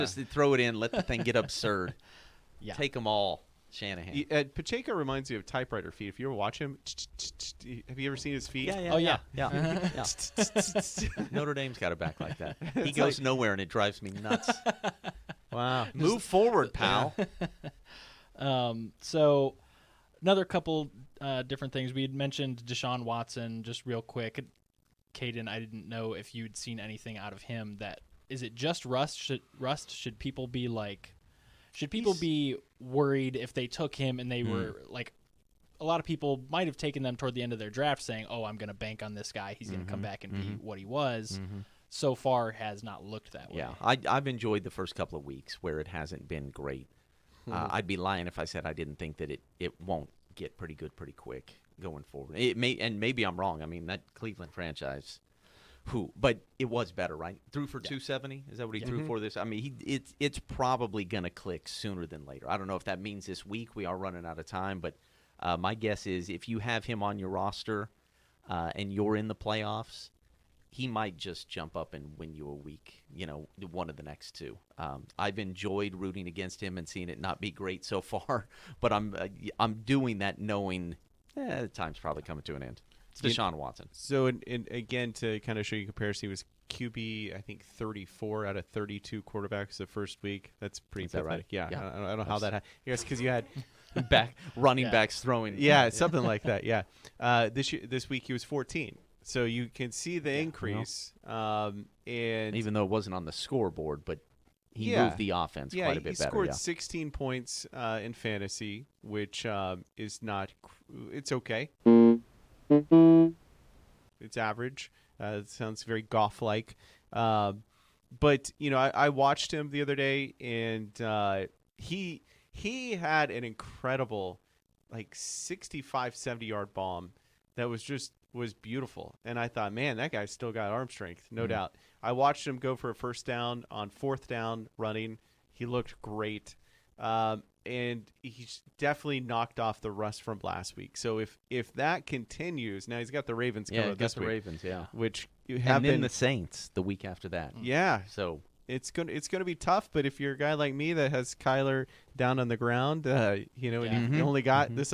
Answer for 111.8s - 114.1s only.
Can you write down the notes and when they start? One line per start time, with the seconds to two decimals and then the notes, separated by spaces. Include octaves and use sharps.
111.86 A#2
112.71 D3
112.92 E3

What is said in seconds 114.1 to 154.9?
It's average. Uh, it sounds very Goff like. Um, but you know, I, I watched him the other day, and uh, he he had an incredible, like 65, 70 yard bomb that was just was beautiful. And I thought, man, that guy's still got arm strength, no doubt. I watched him go for a first down on fourth down running. He looked great. Um, and he's definitely knocked off the rust from last week. So if if that continues, now he's got the Ravens Yeah, coming he got the week, Ravens, yeah. which you have and then been the Saints the week after that. yeah. So It's gonna it's gonna be tough, but if you're a guy like me that has Kyler down on the ground, uh, you know, and you- you only got this